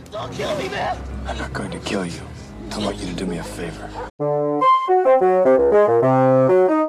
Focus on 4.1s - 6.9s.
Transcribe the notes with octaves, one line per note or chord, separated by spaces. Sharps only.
D3
C6
F#4
C4
F#3
C3
C#2
G#3
A#2
C3
F#3
D#4